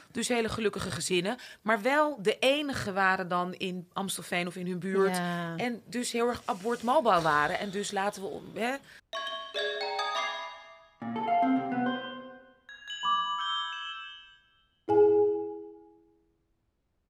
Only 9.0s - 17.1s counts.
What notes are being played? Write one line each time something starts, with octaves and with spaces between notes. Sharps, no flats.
E5 C#6 G#6
G7
G#4 D5 E5 G#6
G5 A#5
E5 G#5 D#6 G#6
E5 B5 D6 G#6 C7
A#2
A4
F5
C4
C3
B3
C5
G#6
G#6 F#7
B5 D6
E6 G6 G7
E7
E4 G#4 G#5